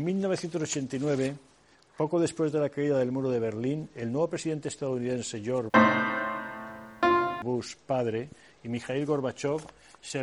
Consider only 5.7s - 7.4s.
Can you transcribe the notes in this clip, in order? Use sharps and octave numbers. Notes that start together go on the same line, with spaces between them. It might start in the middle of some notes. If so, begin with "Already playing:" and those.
A2 A3 D#4 C5
F4